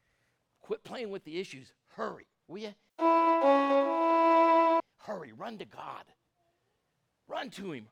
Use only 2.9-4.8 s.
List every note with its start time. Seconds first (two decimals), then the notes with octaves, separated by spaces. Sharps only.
3.00 E4
3.44 C#4
3.87 E4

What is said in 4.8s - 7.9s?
Hurry. Run to God. Run to Him.